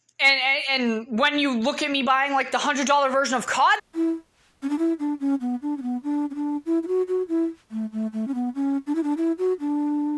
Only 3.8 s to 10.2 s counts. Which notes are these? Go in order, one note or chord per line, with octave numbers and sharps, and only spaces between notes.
E4
C#4
D4
E4
D4
C#4
B3
D4
C#4
B3
D4
C#4
D4
E4
E4
F#4
F#4
E4
A3
A3
A3
C#4
B3
C#4
D4
E4
D4
E4
F#4
D4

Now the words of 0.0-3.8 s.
and, and, and when you look at me buying like the $100 version of COD